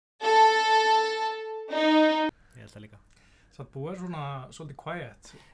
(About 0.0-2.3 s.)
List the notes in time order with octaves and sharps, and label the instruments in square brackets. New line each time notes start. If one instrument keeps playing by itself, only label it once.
[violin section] A4
D#4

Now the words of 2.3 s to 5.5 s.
Ég held það líka það búið er svona svolítið quiet.